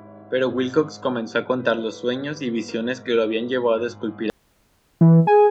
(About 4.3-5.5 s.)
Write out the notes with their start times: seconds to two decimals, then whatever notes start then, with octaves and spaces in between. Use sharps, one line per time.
5.01 E3
5.27 G#4 G#5